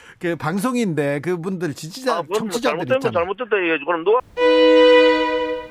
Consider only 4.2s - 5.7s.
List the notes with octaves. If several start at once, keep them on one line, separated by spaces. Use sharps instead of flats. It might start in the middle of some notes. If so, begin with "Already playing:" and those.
D#4 B4